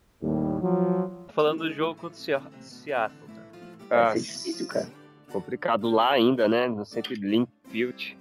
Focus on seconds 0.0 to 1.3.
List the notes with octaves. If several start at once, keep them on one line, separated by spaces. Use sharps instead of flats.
D#2 A2 G3
F3 F#3